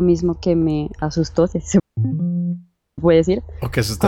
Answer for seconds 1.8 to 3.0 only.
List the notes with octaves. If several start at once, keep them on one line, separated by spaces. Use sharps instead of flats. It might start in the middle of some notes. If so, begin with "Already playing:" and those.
A2
C4
D#3
F3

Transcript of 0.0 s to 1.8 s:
mismo que me asustó, se